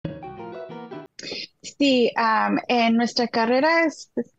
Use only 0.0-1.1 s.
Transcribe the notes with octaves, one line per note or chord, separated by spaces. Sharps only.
D#2 E3 D#4 C#5
C2 F2 F#4 G5
A2 F3 F4 A#4
F#4 B4 C#5 E5
E3 A#3 B3 A#4
D#3 G#3 D4 E4 F#4 G4